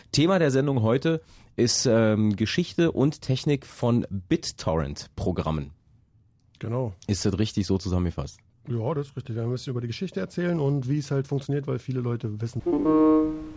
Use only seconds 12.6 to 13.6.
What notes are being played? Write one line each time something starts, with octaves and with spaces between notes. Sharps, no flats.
F3
D3
G2
D#3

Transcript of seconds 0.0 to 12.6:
Thema der Sendung heute ist ähm, Geschichte und Technik von BitTorrent-Programmen. Genau. Ist das richtig so zusammengefasst? Ja, das ist richtig. Wir müssen über die Geschichte erzählen und wie es halt funktioniert, weil viele Leute wissen